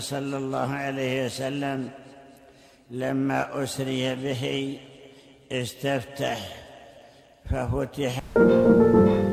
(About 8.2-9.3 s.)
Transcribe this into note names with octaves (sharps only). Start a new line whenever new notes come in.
A#2 F3 A#4
C5
A#2 F3 A#4
A4
G2 F3 A4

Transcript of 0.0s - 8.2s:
صلى الله عليه وسلم لما أسري به استفتح ففتح